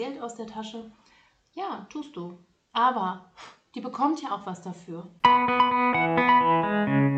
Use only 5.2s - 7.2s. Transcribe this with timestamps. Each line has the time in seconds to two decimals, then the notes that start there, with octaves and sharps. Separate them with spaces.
5.25 B3 B5
5.48 B3
5.60 B5
5.71 B3
5.94 E3 F#5
6.17 B3
6.29 B5
6.41 E3
6.63 G#3
6.87 C#3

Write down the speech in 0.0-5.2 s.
Geld aus der Tasche. Ja, tust du. Aber die bekommt ja auch was dafür.